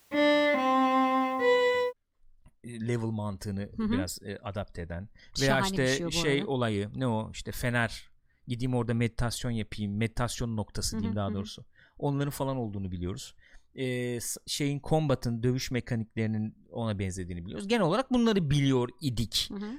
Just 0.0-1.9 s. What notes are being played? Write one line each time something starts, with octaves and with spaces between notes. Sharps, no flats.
D4
C4
B4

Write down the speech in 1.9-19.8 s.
level mantığını Hı hı. biraz e, adapte eden. Veya Şahane işte şey şey olayı ne o? İşte fener gideyim orada meditasyon yapayım meditasyon noktası diyeyim daha hı hı. doğrusu. Onların falan olduğunu biliyoruz S- şeyin combat'ın dövüş mekaniklerinin ona benzediğini biliyoruz genel olarak bunları biliyor idik Hı hı.